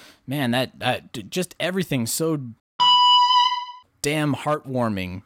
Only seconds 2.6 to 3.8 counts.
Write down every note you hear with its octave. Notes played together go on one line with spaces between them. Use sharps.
B5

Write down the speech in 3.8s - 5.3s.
damn heartwarming.